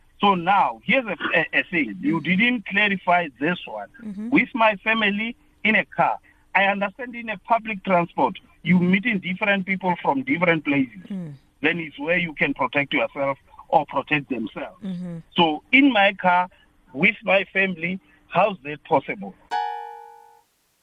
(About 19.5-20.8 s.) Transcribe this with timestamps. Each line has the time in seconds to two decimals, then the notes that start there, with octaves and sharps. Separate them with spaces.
19.51 A#4 F#5 G#5 A5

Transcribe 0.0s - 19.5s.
So now, here's a, a, a thing. You didn't clarify this one. Mm-hmm. With my family in a car, I understand in a public transport, you're meeting different people from different places. Hmm. Then it's where you can protect yourself or protect themselves. Mm-hmm. So in my car, with my family, how's that possible?